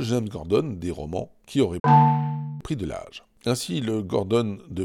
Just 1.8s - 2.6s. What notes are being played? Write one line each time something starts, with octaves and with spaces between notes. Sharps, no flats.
D3 A#3 A5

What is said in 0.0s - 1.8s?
James Gordon des romans qui aurait